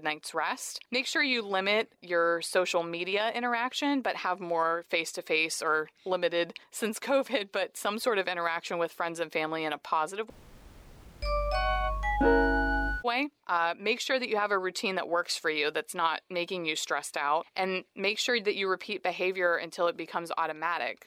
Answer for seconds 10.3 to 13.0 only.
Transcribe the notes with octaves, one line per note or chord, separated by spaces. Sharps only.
G1 D5 D6
D#5 F#5 C#6
G#5 B6
C#4 E4 A#4 F#6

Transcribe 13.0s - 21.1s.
way. Uh, make sure that you have a routine that works for you, that's not making you stressed out, and make sure that you repeat behavior until it becomes automatic.